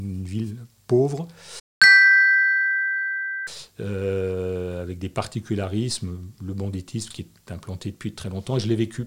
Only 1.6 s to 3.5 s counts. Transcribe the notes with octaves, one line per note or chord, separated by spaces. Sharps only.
G6 B6